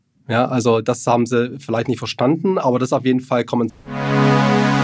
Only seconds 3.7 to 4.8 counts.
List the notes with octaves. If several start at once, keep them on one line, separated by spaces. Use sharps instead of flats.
C#3 G#3 B3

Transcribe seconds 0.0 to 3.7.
Ja, also das haben sie vielleicht nicht verstanden, aber das ist auf jeden Fall Common